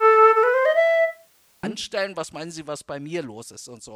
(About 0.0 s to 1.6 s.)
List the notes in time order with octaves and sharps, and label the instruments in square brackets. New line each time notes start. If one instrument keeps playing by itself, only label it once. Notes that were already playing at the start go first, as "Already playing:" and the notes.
Already playing: [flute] A4
A4
B4
C5
D#5
E5